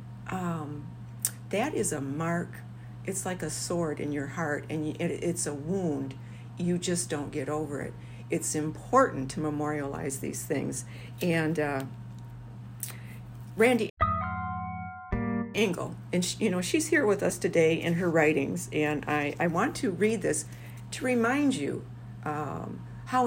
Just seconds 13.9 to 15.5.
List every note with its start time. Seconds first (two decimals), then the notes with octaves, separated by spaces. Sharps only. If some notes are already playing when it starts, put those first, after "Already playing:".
14.01 F2 G#2 E5 D#6 E6
14.21 F#5 C6 F6
15.12 A2 G3 A#3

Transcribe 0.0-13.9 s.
um, that is a mark. It's like a sword in your heart, and it's a wound. You just don't get over it. It's important to memorialize these things, and. Uh, Randy